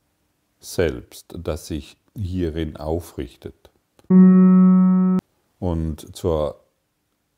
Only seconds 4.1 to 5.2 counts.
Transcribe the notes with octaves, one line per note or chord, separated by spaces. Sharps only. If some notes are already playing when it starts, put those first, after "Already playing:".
Already playing: F#3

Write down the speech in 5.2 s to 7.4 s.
und zur,